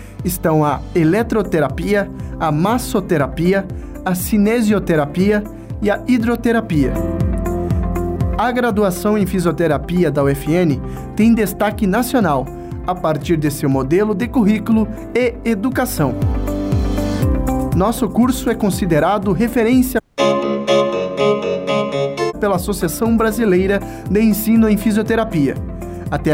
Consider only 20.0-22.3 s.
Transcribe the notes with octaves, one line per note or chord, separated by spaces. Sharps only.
C#3 G#3 C#4 F4
C#2
C#3 G#3 C#4 F4
F#2
C#3 G#3
F#2
C#3 G#3
C#3
F4 A4